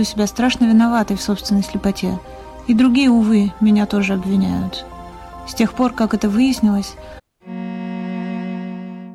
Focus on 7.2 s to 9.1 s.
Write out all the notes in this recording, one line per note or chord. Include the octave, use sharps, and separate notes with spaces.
F#3 A#3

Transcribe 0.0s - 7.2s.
себя страшно виноватой в собственной слепоте. И другие, увы, меня тоже обвиняют. С тех пор, как это выяснилось,